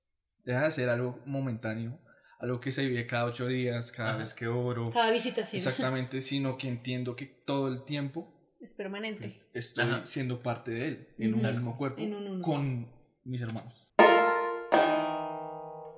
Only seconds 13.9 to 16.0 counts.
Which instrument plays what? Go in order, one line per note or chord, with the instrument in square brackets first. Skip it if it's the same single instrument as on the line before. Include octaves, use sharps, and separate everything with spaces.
[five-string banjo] F4 A4 A#4
D#3 E3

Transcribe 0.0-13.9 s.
deja de ser algo momentáneo, algo que se vive cada ocho días, cada Ajá. vez que oro, Cada visitación. exactamente, sino que entiendo que todo el tiempo Es permanente. estoy Ajá. siendo parte de él, en un mismo cuerpo, En un uno. con mis hermanos.